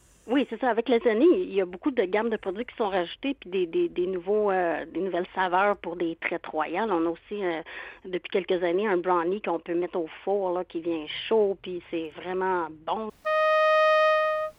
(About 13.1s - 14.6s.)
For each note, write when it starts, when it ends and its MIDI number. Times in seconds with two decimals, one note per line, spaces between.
13.27 14.46 75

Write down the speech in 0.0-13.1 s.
Oui, c'est ça. Avec les années, il y a beaucoup de gammes de produits qui sont rajoutés, puis des, des, des nouveaux, euh, des nouvelles saveurs pour des traites royales. On a aussi, euh, depuis quelques années, un brownie qu'on peut mettre au four, là, qui vient chaud, puis c'est vraiment bon.